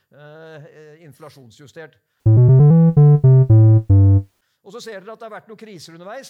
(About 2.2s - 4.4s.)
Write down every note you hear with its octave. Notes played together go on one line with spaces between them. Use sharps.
A2
B2
C3
D3
E3
D3
C3
A2
G2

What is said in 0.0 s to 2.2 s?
eh, inflasjonsjustert.